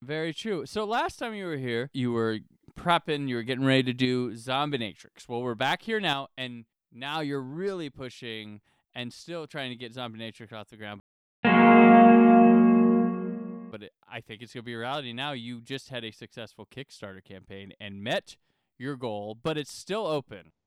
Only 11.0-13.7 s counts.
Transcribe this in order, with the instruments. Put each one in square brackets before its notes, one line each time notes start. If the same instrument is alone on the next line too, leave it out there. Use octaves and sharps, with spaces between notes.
[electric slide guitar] F#3 G#3 A#3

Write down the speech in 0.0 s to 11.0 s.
Very true. So last time you were here, you were prepping, you were getting ready to do Zombinatrix. Well, we're back here now, and now you're really pushing and still trying to get Zombinatrix off the ground.